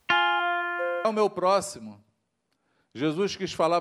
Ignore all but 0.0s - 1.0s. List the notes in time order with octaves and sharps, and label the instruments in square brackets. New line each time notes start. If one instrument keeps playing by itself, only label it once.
[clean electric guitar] F4 [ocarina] G#5
[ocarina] F5
C5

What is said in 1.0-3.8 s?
o meu próximo? Jesus quis falar